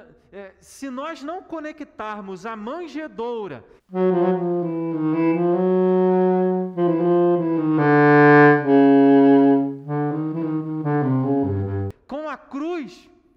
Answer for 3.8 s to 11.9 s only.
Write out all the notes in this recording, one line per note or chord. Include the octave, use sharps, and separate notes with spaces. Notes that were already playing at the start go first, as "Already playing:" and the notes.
F#3
F3
F#3
F3
E3
D#3
E3
F3
F#3
F3
E3
F3
E3
D#3
D3
C#3
D3
D#3
E3
D#3
D#3
D3
C3
C#3
G2
G2